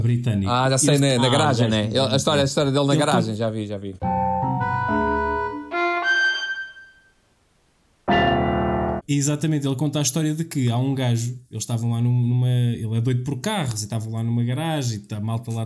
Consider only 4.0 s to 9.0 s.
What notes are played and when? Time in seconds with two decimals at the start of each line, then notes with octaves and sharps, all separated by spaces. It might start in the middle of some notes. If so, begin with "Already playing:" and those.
4.02 F2 B2 F#3 C5 G5 A5
4.42 C3 F#3 G3 C4 F#5 A#5
4.60 G1 B2 B4
4.88 D1 A3 D4 G#4 E5 A#5
5.73 F4
6.04 G6
8.08 D#1 C2 F5 A6 B6 F7